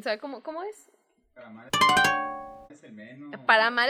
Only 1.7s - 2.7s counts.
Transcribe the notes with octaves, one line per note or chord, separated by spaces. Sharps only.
D5
C6
F#5
G5
C#5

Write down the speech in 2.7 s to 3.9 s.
es el menos. Para amar